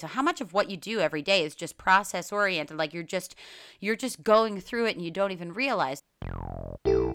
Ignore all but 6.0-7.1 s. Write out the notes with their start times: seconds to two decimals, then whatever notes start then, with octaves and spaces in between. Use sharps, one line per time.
6.22 F1
6.85 B1 E4 G4 A4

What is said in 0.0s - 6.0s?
So how much of what you do every day is just process oriented? Like you're just you're just going through it and you don't even realize.